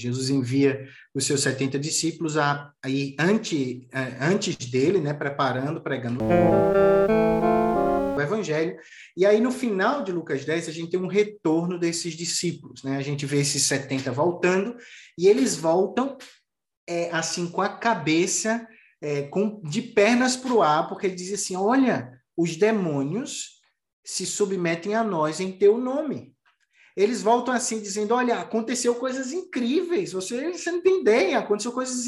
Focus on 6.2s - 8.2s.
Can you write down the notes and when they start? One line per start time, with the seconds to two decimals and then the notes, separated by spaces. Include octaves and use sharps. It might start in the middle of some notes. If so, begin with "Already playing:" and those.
Already playing: A2
6.30 F3
6.41 E3
6.51 G3
6.74 E3 G3
7.07 E3 A3
7.41 A3 F4
7.74 G3 C#4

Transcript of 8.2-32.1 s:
o evangelho. E aí no final de Lucas 10 a gente tem um retorno desses discípulos, né? A gente vê esses 70 voltando e eles voltam é, assim com a cabeça é, com de pernas para o ar, porque ele diz assim: "Olha, os demônios se submetem a nós em teu nome" eles voltam assim, dizendo: Olha, aconteceu coisas incríveis, você, você não tem ideia, aconteceu coisas